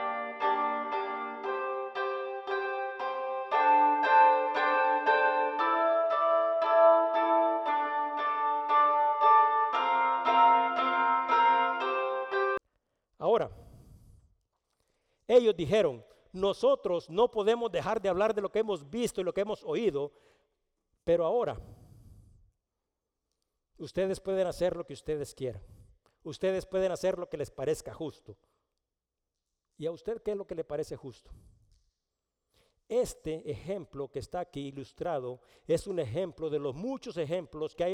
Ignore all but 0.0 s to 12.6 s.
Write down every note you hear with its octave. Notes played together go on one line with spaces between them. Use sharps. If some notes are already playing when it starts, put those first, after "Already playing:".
Already playing: A#3 D4 G4 D5
A#3 D4 G4 D5
A#3 D4 G4 D5
G4 C5 G5
G4 C5 G5
G4 C5 G5
G4 C5 G5
D4 A4 C5 G5
D4 A4 C5 G5
D4 A4 C5 G5
D4 A4 C5 G5
E4 A4 D5
E4 A4 D5
E4 A4 D5
E4 A4 D5
D4 A4 D5
D4 A4 D5
D4 A4 D5
D4 A4 D5
C4 F4 A#4 F5
C4 F4 A#4 F5
C4 F4 A#4 F5
C4 F4 A#4 F5
G4 C5 G5
G4 C5 G5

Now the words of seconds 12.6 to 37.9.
Ahora, ellos dijeron, nosotros no podemos dejar de hablar de lo que hemos visto y lo que hemos oído, pero ahora ustedes pueden hacer lo que ustedes quieran. Ustedes pueden hacer lo que les parezca justo. ¿Y a usted qué es lo que le parece justo? Este ejemplo que está aquí ilustrado es un ejemplo de los muchos ejemplos que hay